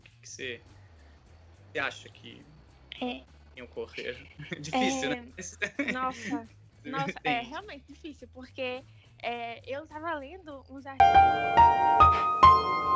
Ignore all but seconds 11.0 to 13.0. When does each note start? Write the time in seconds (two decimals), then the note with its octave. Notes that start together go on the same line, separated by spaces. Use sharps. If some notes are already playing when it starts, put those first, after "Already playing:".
Already playing: F5 G5
11.15 G5
11.57 A#5
12.00 D#6
12.43 C6